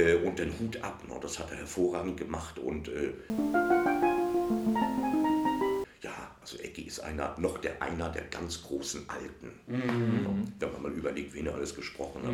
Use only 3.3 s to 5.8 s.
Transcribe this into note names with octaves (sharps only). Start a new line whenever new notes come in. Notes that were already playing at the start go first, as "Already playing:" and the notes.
Already playing: A3
D4
F4 F5
F4 F#5
D4 G5
F4 G#5
F4
F4
A3
A3
A#5
C4 A5
C4
G#5
D#4
A#5
D#4
C4 A#5
G4 B5